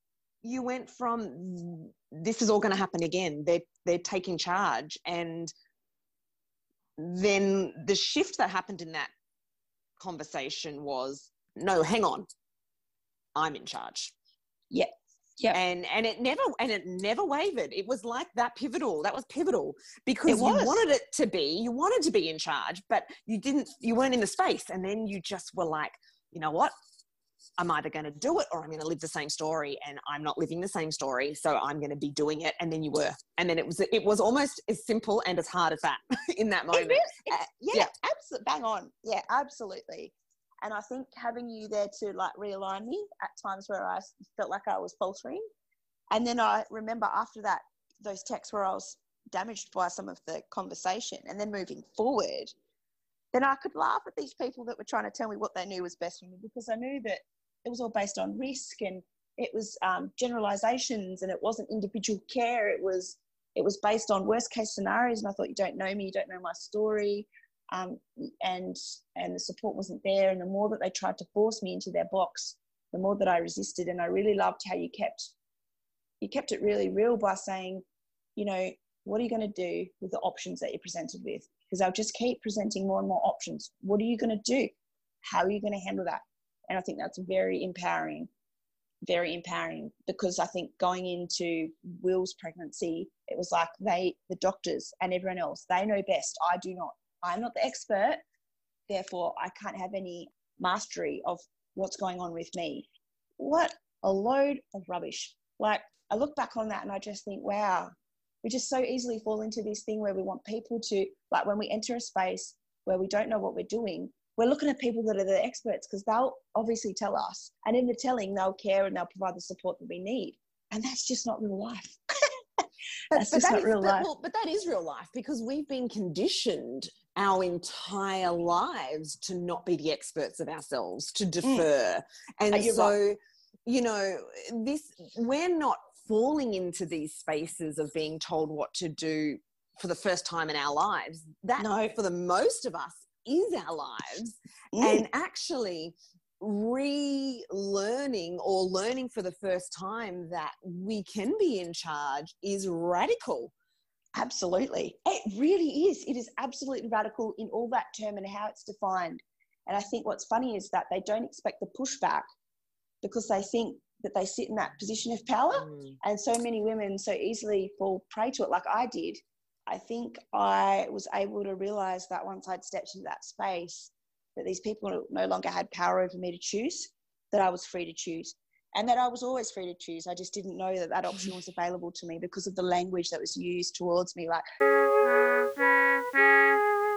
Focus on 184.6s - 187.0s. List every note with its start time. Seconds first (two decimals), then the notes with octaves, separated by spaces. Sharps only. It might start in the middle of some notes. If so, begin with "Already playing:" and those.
Already playing: C#4 G#4 C#5
185.03 B3
185.59 C#4 B4
186.15 C#4 G#4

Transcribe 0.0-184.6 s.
you went from this is all going to happen again they're they're taking charge and then the shift that happened in that conversation was no, hang on, I'm in charge. Yeah. Yeah. And and it never and it never wavered. It was like that pivotal. That was pivotal because It you wanted it to be. You wanted to be in charge, but you didn't. You weren't in the space. And then you just were like, you know what? I'm either going to do it or I'm going to live the same story. And I'm not living the same story, so I'm going to be doing it. And then you were. And then it was. It was almost as simple and as hard as that in that It moment. really- Uh, yeah, yeah. absolutely. Bang on. Yeah, absolutely. And I think having you there to like realign me at times where I felt like I was faltering. And then I remember after that, those texts where I was damaged by some of the conversation and then moving forward, then I could laugh at these people that were trying to tell me what they knew was best for me because I knew that it was all based on risk and it was um, generalizations and it wasn't individual care. It was it was based on worst case scenarios and i thought you don't know me you don't know my story. Um, and and the support wasn't there and the more that they tried to force me into their box the more that i resisted. And i really loved how you kept you kept it really real by saying you know what are you going to do with the options that you're presented with? Because i'll just keep presenting more and more options. What are you going to do? How are you going to handle that and i think that's very empowering very empowering because I think going into Will's pregnancy, it was like they, the doctors and everyone else, they know best. I do not. I'm not the expert. Therefore, I can't have any mastery of what's going on with me. What a load of rubbish. Like, I look back on that and I just think, wow, we just so easily fall into this thing where we want people to, like, when we enter a space where we don't know what we're doing, we're looking at people that are the experts because they'll obviously tell us. And in the telling, they'll care and they'll provide the support that we need. And that's just not real life. That's just not is- real but- life. well, but that is real life because we've been conditioned our entire lives to not be the experts of ourselves, to defer. And Uh, you're so, you know, this we're not falling into these spaces of being told what to do for the first time in our lives. That No. for the most of us is our lives. Mm. And actually relearning or learning for the first time that we can be in charge is radical. Absolutely. It really is. It is absolutely radical in all that term and how it's defined. And I think what's funny is that they don't expect the pushback because they think that they sit in that position of power. Mm. And so many women so easily fall prey to it, like I did. I think I was able to realize that once I'd stepped into that space, that these people no longer had power over me to choose, that I was free to choose. And that I was always free to choose. I just didn't know that that option was available to me because of the language that was used towards me like,